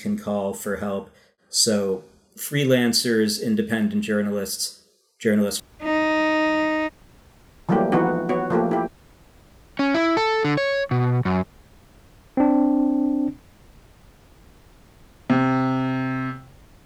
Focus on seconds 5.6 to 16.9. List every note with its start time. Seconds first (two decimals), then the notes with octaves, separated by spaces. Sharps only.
5.82 D#4
7.69 E3 F#3 G3 A3 A#3 G4
7.92 E3 F3 B3 D#4 E4 F#4
8.29 B3 F#4 C#5
8.50 F3 A3 A#3 G4
8.71 E4 G4
9.79 C#4
9.94 E4
10.17 A4
10.44 D3
10.57 C#5
10.91 B2
11.25 F#2
12.37 C4 D4
15.30 C3